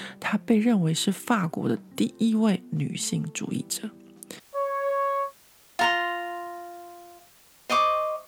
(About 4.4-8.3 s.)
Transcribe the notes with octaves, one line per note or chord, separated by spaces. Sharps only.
C#5
F4 A#5 C6
C5 D#5 C#6 D6